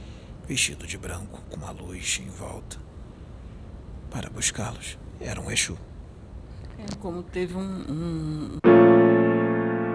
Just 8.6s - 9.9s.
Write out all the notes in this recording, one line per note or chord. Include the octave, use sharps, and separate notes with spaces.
A#2 F3 A3 C#4 F4